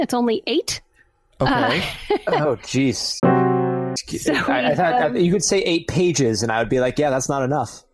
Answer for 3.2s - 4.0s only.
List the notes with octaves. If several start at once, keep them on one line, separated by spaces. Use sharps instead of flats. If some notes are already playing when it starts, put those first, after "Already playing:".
C3 F#3 C4 F#4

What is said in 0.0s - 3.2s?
It's only eight. Okay. oh, jeez.